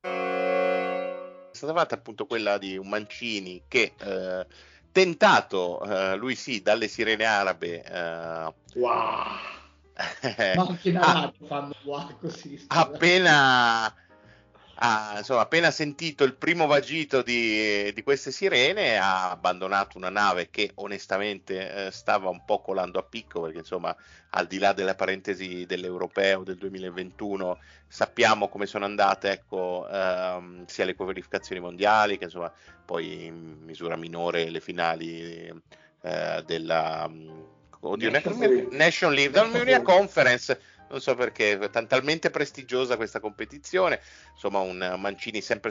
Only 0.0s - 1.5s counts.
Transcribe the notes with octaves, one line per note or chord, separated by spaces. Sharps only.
F#2 F#3 A#3 C5 C#5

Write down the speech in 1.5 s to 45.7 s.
stata fatta è appunto quella di un Mancini che eh, tentato eh, lui sì dalle sirene arabe eh, wow ma anche in ah, fanno wow così appena ha insomma, appena sentito il primo vagito di, di, queste sirene ha abbandonato una nave che onestamente eh, stava un po' colando a picco perché insomma al di là della parentesi dell'europeo del 2021 sappiamo come sono andate ecco, ehm, sia le qualificazioni mondiali che insomma poi in misura minore le finali eh, della oddio, National League, National League, Conference non so perché, è talmente prestigiosa questa competizione, insomma un Mancini sempre